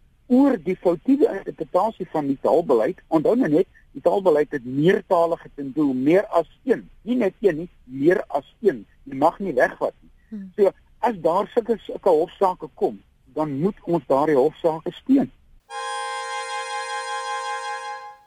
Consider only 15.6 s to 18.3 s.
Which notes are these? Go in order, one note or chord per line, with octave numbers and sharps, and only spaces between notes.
A#4 C5 G#5